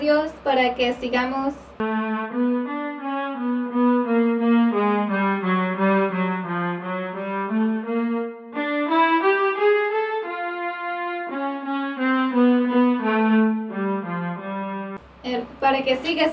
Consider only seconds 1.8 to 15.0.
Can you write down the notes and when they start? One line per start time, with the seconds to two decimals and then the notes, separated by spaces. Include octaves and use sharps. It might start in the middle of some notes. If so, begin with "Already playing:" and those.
Already playing: A3
2.33 B3
2.68 D4
3.03 C#4
3.37 B3
3.71 B3
4.06 A#3
4.40 A#3
4.75 G#3
5.10 G3
5.44 F#3
5.78 G3
6.13 F#3
6.47 F3
6.82 F#3
7.16 G3
7.51 A3
7.85 A#3
8.54 D4
8.89 E4
9.23 G4
9.58 G#4
9.92 A4
10.27 F4
11.31 C#4
11.64 C#4
11.99 C4
12.34 B3
12.68 B3
13.03 A3
13.71 G3
14.06 F3
14.41 G3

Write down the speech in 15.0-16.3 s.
er, para que sigas,